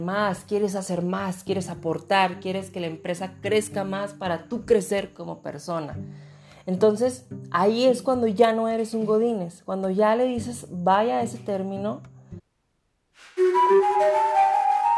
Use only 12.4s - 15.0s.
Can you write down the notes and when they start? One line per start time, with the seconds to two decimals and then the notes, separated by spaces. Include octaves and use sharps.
13.38 F#4
13.54 B5
13.68 G4
13.81 G#5
14.00 D#5
14.13 A5
14.34 G5
14.52 G#5
14.69 G#5
14.84 A#5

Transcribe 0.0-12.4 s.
más, quieres hacer más, quieres aportar, quieres que la empresa crezca más para tú crecer como persona. Entonces, ahí es cuando ya no eres un godines, cuando ya le dices, vaya a ese término,